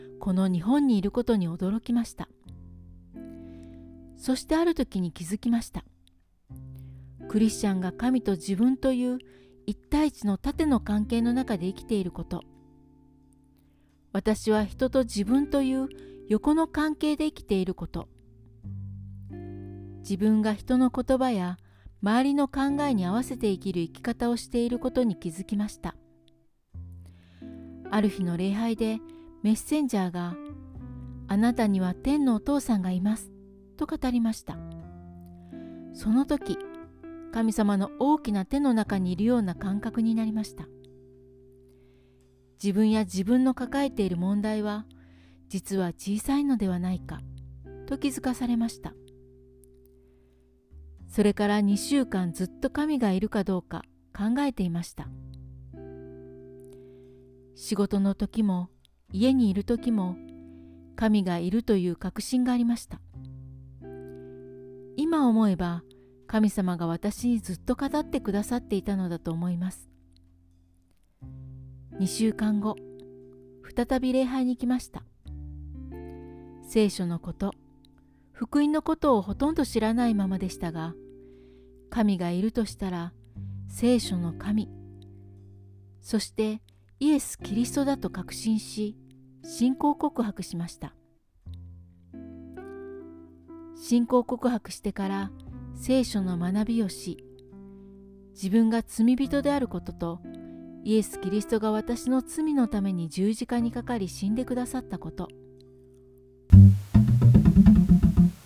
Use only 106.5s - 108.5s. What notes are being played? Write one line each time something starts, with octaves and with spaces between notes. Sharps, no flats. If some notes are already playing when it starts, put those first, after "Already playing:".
G2
A2
A#2
A#2
D3
E3
G3
A3
F3
F3
E3
F3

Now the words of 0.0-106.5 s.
この日本にいることに驚きました。そしてある時に気づきました。クリスチャンが神と自分という一対一の縦の関係の中で生きていること。私は人と自分という横の関係で生きていること。自分が人の言葉や周りの考えに合わせて生きる生き方をしていることに気づきました。ある日の礼拝でメッセンジャーがあなたには天のお父さんがいますと語りました。その時神様の大きな手の中にいるような感覚になりました。自分や自分の抱えている問題は実は小さいのではないかと気づかされました。それから2週間ずっと神がいるかどうか 考えていました。仕事の時も家にいる時も神がいるという確信がありました。今思えば神様が私にずっと語ってくださっていたのだと思います。2週間後、再び礼拝に来ました。聖書のこと、福音のことをほとんど知らないままでしたが、神がいるとしたら、聖書の神、そしてイエス・キリストだと確信し、信仰告白しました。信仰告白してから聖書の学びをし、自分が罪人であることと、イエス・キリストが私の罪のために十字架にかかり死んでくださったこと、